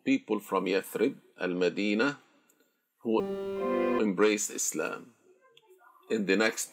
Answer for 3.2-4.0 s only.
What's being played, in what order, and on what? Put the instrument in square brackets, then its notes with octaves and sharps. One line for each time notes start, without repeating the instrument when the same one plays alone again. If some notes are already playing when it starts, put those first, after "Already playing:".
Already playing: [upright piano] G3
[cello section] B3 F4 C5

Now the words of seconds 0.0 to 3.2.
people from Yathrib, Al Medina, who